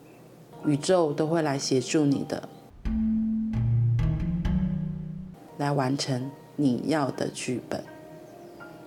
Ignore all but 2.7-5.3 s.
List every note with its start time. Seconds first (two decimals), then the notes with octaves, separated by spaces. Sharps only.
2.85 A3 C4
3.53 A#2 D3
3.99 D#3 E4
4.20 F3
4.45 D#3 F#3